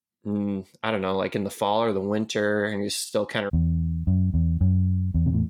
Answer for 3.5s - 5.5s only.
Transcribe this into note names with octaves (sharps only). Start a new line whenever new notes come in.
E2
F#2
E2
F#2
E2
C3
A2